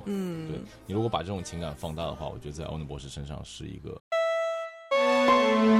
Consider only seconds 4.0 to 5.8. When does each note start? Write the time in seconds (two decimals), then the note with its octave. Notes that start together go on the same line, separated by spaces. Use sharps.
4.12 E5
4.92 B3 C#5 A5
5.28 A3 C6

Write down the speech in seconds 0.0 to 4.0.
嗯，对你如果把这种情感放大的话，我觉得在欧尼博士身上是一个